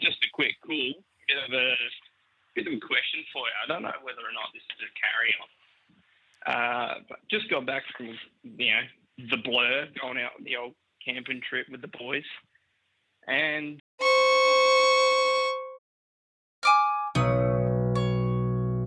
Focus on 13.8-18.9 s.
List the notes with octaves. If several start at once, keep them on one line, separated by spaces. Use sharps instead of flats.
C5 C#6
G#5 D6 F6
B1 A3 D#6
C#5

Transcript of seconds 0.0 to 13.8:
just a quick call. Bit of a bit of a question for you. I don't know whether or not this is a carry on. Uh, but just got back from you know the blur, going out on the old camping trip with the boys, and